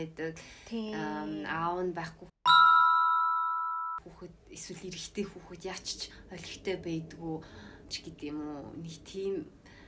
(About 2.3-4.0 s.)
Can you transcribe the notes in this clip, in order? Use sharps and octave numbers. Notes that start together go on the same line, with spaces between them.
B5 E6 F6